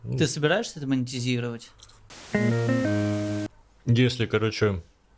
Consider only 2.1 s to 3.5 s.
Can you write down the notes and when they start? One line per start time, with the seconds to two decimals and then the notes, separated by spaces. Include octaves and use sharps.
2.34 A#2 G#3
2.51 A#3
2.69 C4
2.85 G#2 D#4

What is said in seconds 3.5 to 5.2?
Если, короче,